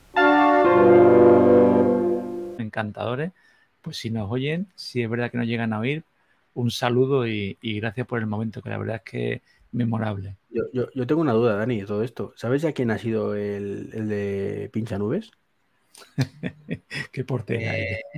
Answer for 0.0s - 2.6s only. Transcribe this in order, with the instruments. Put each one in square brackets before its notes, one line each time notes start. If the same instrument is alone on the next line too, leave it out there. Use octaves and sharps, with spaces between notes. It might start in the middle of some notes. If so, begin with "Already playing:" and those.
[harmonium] D4 F#4 [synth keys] F5 A5
[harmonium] G2 B2 [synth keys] F4 C5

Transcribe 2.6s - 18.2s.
Encantadores. Pues si nos oyen, si es verdad que nos llegan a oír, un saludo y, y gracias por el momento, que la verdad es que memorable. Yo, yo, yo tengo una duda, Dani, de todo esto. ¿Sabes ya quién ha sido el, el de Pincha Nubes? Qué portera Eh,